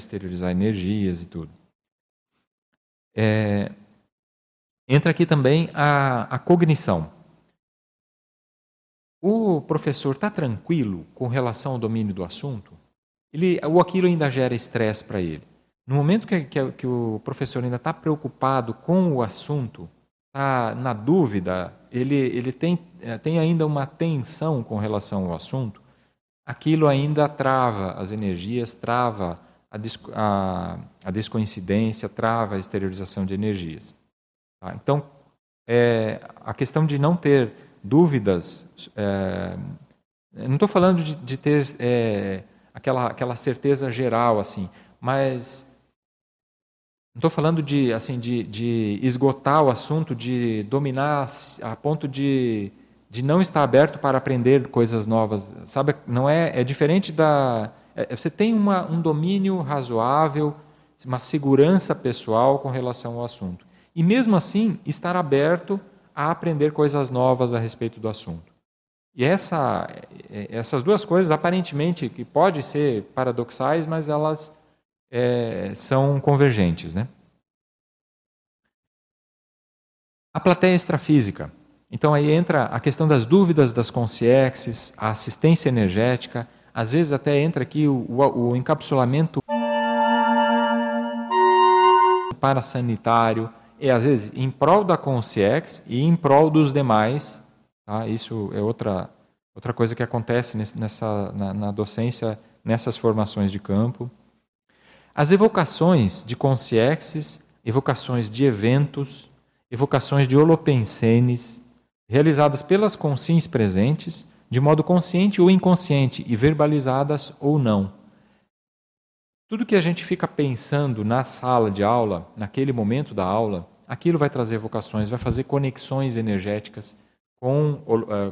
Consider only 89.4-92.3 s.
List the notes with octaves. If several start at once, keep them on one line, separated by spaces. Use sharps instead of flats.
A#3 D5 A5
F#4 A#5 C6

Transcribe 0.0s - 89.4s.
exteriorizar energias e tudo. É, entra aqui também a, a cognição. O professor está tranquilo com relação ao domínio do assunto? Ele, ou aquilo ainda gera estresse para ele? No momento que, que, que o professor ainda está preocupado com o assunto, está na dúvida, ele, ele tem, é, tem ainda uma tensão com relação ao assunto, aquilo ainda trava as energias, trava a, a, a descoincidência, trava a exteriorização de energias. Tá? Então, é, a questão de não ter dúvidas, é, não estou falando de, de ter é, aquela, aquela certeza geral, assim, mas não estou falando de, assim, de, de esgotar o assunto, de dominar a ponto de, de não estar aberto para aprender coisas novas. Sabe, não é, é diferente da. É, você tem uma, um domínio razoável, uma segurança pessoal com relação ao assunto. E mesmo assim, estar aberto a aprender coisas novas a respeito do assunto. E essa, é, essas duas coisas, aparentemente, que podem ser paradoxais, mas elas é, são convergentes. Né? A plateia extrafísica. Então aí entra a questão das dúvidas das consciexes, a assistência energética, às vezes até entra aqui o, o, o encapsulamento